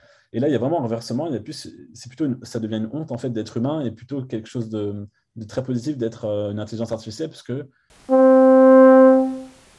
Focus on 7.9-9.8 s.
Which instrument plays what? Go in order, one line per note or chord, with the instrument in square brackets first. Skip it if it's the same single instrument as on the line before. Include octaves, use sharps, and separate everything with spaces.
[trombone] C4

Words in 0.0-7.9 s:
Et là, il y a vraiment un renversement. Il y a plus, c'est plutôt, ça devient une honte, en fait, d'être humain et plutôt quelque chose de, de très positif d'être euh, une intelligence artificielle parce que